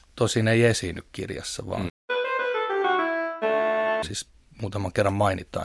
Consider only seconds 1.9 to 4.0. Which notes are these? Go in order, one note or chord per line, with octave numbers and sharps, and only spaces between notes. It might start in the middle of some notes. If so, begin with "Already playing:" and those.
B4
C5
B4
A4
G4
F#4
E4
A3